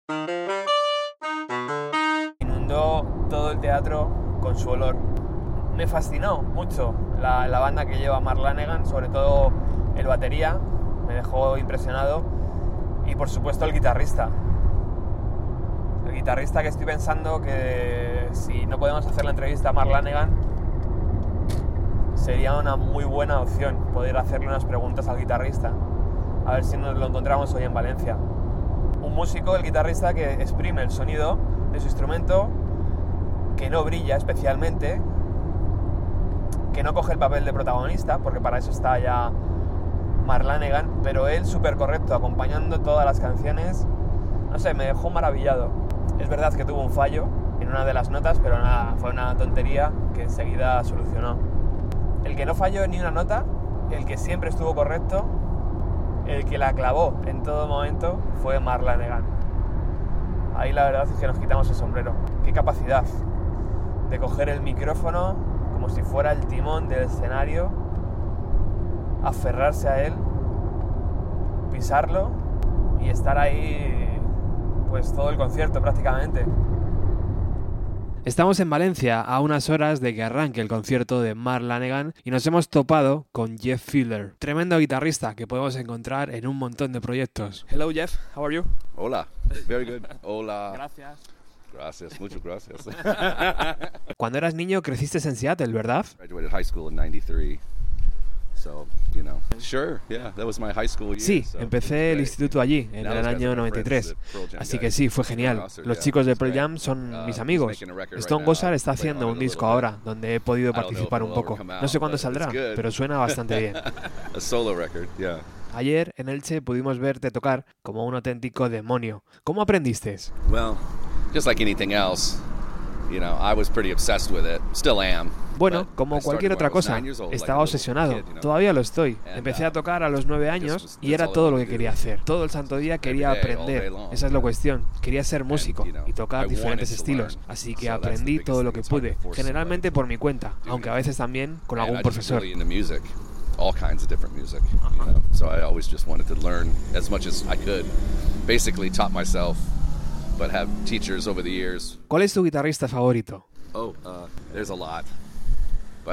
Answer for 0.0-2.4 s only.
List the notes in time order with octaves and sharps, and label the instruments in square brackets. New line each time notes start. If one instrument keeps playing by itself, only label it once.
[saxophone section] D#3
F3
G3
D5
D#4
B2
D3
D#4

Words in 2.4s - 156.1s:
inundó todo el teatro con su olor. Me fascinó mucho la, banda que lleva Mark Lanegan, sobre todo el batería, me dejó impresionado. Y por supuesto el guitarrista, el guitarrista que estoy pensando que si no podemos hacer la entrevista a Mark Lanegan sería una muy buena opción poder hacerle unas preguntas al guitarrista a ver si nos lo encontramos hoy en Valencia un músico, el guitarrista que exprime el sonido de su instrumento que no brilla especialmente que no coge el papel de protagonista porque para eso está ya Marlanegan, pero él súper correcto, acompañando todas las canciones. No sé, me dejó maravillado. Es verdad que tuvo un fallo en una de las notas, pero nada, fue una tontería que enseguida solucionó. El que no falló ni una nota, el que siempre estuvo correcto, el que la clavó en todo momento fue Marlanegan. Ahí la verdad es que nos quitamos el sombrero. Qué capacidad de coger el micrófono como si fuera el timón del escenario, aferrarse a él, pisarlo y estar ahí pues todo el concierto prácticamente. Estamos en Valencia a unas horas de que arranque el concierto de Mark Lanegan y nos hemos topado con Jeff Fielder, tremendo guitarrista que podemos encontrar en un montón de proyectos. Hello Jeff, how are you? Hola. Very good. Hola. Gracias. Gracias. Muchas gracias. Cuando eras niño creciste en Seattle, ¿verdad? Graduated high school in 93. Sí, empecé el instituto allí, en el año are my 93. friends, the Pearl Jam Así que sí, fue genial. Los chicos de Pearl. Jam son Uh, mis amigos. Stone Gossard está haciendo un disco ahora, donde he podido participar un poco. No sé cuándo saldrá, pero suena bastante bien. A solo record, yeah. Ayer en Elche pudimos verte tocar como un auténtico demonio. ¿Cómo aprendiste? Well, just like anything else, you know, I was pretty obsessed with it. Still am. Bueno, como cualquier otra cosa, estaba obsesionado. Todavía lo estoy. Empecé uh, a tocar a los nueve años y era todo lo que quería hacer. Todo el santo día quería aprender. Esa es la cuestión. Quería ser músico y tocar diferentes estilos. Así que aprendí todo lo que pude. Generalmente por mi cuenta, aunque a veces también con algún profesor. all kinds of different music. You know? So I always just wanted to learn as much as I could. Basically, taught myself, but have teachers over the years. ¿Cuál es tu guitarrista favorito? Oh, uh, there's a lot. But